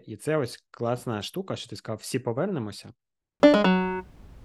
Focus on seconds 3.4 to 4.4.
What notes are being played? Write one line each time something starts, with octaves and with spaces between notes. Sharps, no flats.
D4
G#3
F#3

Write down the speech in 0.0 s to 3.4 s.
І це ось класна штука, що ти сказав, всі повернемося.